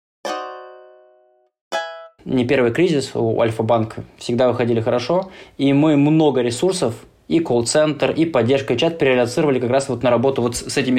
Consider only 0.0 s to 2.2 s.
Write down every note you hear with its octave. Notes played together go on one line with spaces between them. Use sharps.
D#4 F#4 C5 D5
B4 E5 G#5